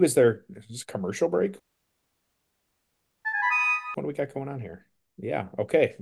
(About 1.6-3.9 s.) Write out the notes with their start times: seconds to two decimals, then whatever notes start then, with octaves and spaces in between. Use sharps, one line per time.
3.25 A5
3.34 G#5
3.42 B5
3.51 D#6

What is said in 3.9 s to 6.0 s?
What do we got going on here? Yeah. Okay.